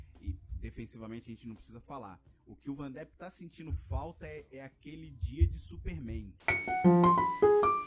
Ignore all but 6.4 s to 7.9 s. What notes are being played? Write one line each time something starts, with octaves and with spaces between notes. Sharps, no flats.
C#7
F#5
F3
C6
B5
G#4
D6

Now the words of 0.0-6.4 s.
e defensivamente a gente não precisa falar. O que o Van Depp tá sentindo falta é, é aquele dia de Superman.